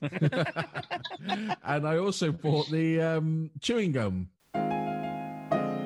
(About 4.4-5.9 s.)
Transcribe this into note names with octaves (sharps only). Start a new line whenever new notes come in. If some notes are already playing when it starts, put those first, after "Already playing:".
D#3 G#3 C4 F4 F5
G#5
F5
F5
D3 F3 G#3 C4 F4 D#5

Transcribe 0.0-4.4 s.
and I also bought the um, chewing gum.